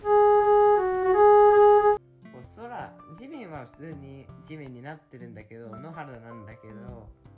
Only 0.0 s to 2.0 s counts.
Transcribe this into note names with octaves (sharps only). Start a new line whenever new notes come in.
G#4
G#4
F#4
F#4
G#4
G#4
G#4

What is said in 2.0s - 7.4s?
こう空地面は普通に地面になってるんだけど野原なんだけど野